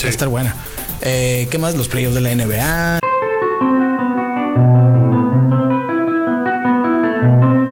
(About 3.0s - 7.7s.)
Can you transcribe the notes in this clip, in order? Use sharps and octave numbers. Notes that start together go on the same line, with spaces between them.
C5
A4
F#4
C4
F#4
B3
F#4
D4
B2
C4
A2
B3
C3
C4
B4
E4
E4
B3
F#4
B3
E4
A3
B2
C4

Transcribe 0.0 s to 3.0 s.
Va a estar buena. Eh, ¿Qué más? Los playoffs de la NBA.